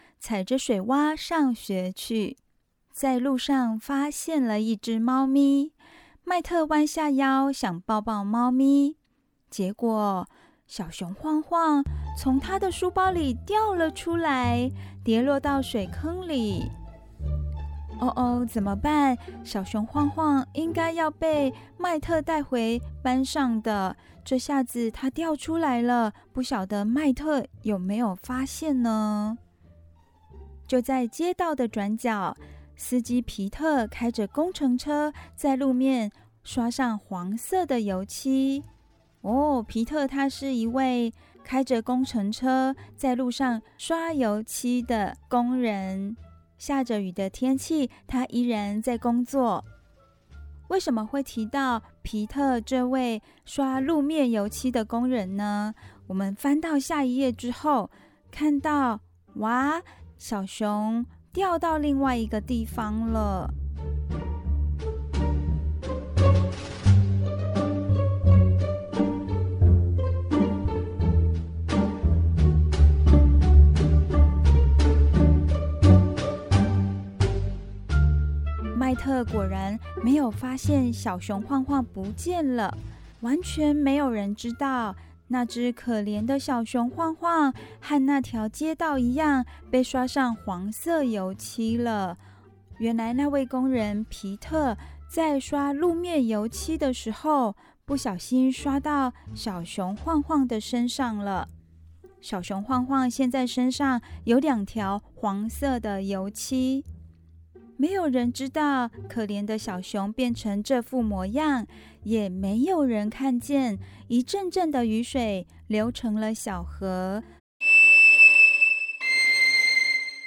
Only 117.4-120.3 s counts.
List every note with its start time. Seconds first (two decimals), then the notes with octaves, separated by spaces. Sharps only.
117.64 E7
119.04 C7